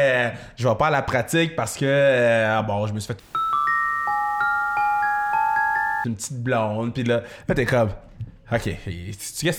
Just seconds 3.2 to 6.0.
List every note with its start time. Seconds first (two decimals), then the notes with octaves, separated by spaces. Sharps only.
3.35 E6
3.53 D6
3.67 A#6
4.07 G#5
4.41 F6
4.77 G#5
5.02 G#6
5.33 A5
5.56 G#6
5.75 A6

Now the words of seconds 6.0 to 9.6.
une petite blonde, puis là, là, t'es comme, OK, qu'est-ce